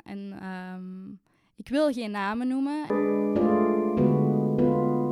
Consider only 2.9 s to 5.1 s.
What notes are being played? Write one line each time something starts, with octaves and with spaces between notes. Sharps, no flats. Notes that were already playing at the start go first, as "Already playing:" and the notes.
Already playing: G#3 D4 G#4 B4 D5
A3 F4 G#4 D5
D3 G#3 B3 F#4 B4
B3 F4 B4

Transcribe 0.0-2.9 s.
En ehm, ik wil geen namen noemen.